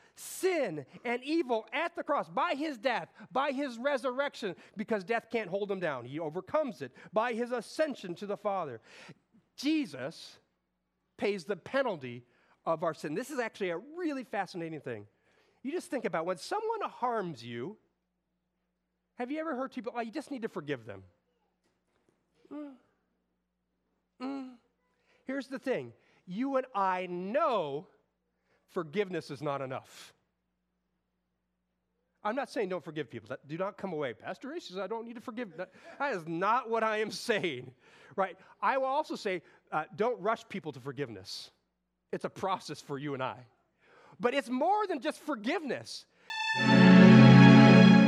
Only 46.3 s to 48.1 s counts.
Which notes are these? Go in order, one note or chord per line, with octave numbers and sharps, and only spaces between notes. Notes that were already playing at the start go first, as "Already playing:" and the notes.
Already playing: A5
C3 F#3 A3 C#4
G#5
G#5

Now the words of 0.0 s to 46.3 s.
sin, and evil at the cross by his death, by his resurrection, because death can't hold him down. He overcomes it by his ascension to the Father. Jesus pays the penalty of our sin. This is actually a really fascinating thing. You just think about when someone harms you, have you ever heard people, oh, you just need to forgive them? Mm. Mm. Here's the thing you and I know forgiveness is not enough. I'm not saying don't forgive people. Do not come away. Pastor Ace says I don't need to forgive. That is not what I am saying, right? I will also say uh, don't rush people to forgiveness. It's a process for you and I. But it's more than just forgiveness.